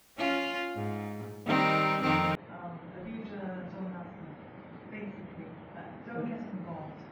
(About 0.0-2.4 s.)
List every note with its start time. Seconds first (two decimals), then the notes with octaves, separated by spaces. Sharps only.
0.18 C#4 F4
0.76 G#2
1.46 D#3 G3 C4
2.02 F2 D#3 C4